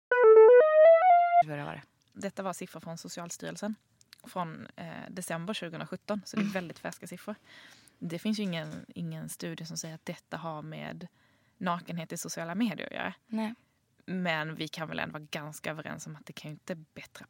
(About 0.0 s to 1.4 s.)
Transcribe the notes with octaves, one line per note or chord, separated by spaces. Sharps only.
B4
A4
A4
B4
D#5
E5
F#5
F5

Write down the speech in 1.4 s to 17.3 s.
24 var det. Detta var siffror från Socialstyrelsen. från eh, december 2017, så det är Mm. väldigt färska siffror. Det finns ju ingen, ingen studie som säger att detta har med nakenhet i sociala medier att göra. Nej. Men vi kan väl ändå vara ganska överens om att det kan ju inte bättra